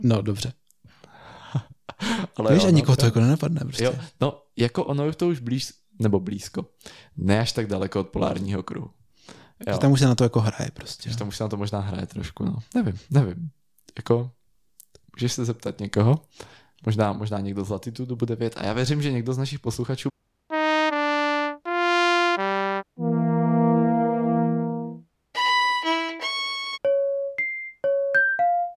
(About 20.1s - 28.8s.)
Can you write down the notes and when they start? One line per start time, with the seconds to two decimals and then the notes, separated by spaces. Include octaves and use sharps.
20.52 D#4
20.91 D4
21.67 F4
22.38 G3
22.99 E3 A#3
25.34 B5
25.84 E4
26.21 C#6
26.85 C#5
27.38 C7
27.84 C#5
28.15 G6
28.39 F5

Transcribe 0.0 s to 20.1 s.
No, dobře. Ale Víš, jo, a no, nikoho to to- jako nenapadne prostě. Jo, no, jako ono je to už blíž, nebo blízko. Ne až tak daleko od polárního kruhu. Jo, Že tam už se na to jako hraje prostě. že tam už se na to možná hraje trošku, no. Nevím, nevím. Jako, můžeš se zeptat někoho, možná, možná někdo z Latitudu bude vědět a já věřím, že někdo z našich posluchačů